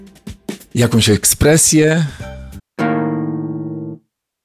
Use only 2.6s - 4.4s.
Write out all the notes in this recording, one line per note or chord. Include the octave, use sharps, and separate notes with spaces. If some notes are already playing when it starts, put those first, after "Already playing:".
A2 D#3 A#3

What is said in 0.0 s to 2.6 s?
jakąś ekspresję.